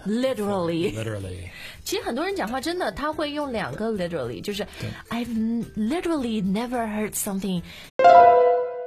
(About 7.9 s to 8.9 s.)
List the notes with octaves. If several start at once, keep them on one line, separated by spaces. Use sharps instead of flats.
C5
F5
E5
B5
B4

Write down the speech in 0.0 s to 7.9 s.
，literally。Literally. 其实很多人讲话真的他会用两个 literally，就是 I've n- literally never heard something